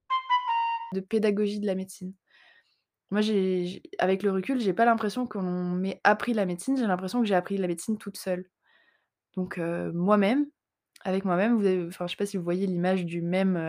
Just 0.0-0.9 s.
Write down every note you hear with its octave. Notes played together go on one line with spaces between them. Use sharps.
C6
B5
A#5